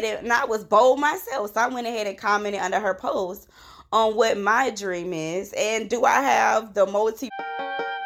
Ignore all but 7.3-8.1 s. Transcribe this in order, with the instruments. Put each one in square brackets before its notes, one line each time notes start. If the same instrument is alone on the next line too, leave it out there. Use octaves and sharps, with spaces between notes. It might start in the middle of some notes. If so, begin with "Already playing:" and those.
Already playing: [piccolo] G5
[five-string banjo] A#4
C#4
A#4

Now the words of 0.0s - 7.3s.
and, and I was bold myself. So I went ahead and commented under her post on what my dream is. And do I have the multi